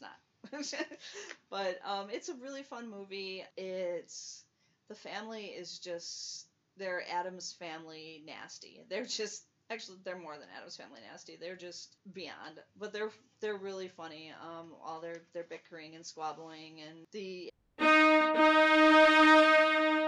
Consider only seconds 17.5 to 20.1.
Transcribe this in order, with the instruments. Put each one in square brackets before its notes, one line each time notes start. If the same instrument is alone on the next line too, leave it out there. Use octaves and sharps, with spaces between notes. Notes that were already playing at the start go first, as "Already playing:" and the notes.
[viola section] D#4
D#4